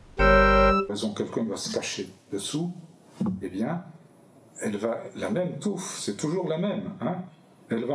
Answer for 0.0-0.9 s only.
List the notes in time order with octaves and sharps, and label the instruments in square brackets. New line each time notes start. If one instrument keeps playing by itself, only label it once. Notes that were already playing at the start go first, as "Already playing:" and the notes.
[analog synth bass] G1 [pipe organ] G3 E6 [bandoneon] A#4 C5 G5 [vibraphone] C#5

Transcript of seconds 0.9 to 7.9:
raison quelconque, va se cacher dessous, eh bien, elle va, la même touffe, c'est toujours la même, hein elle va